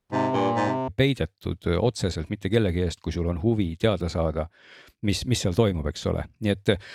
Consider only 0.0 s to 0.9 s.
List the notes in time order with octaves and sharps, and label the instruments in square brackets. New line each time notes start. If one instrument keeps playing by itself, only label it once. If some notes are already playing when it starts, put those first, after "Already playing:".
[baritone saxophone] G#2 [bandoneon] C3
[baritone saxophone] G2 [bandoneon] A#2
[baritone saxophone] G#2
[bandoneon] C3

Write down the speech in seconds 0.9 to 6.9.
ju peidetud otseselt mitte kellegi eest, kui sul on huvi teada saada mis, mis seal toimub, eks ole, nii et,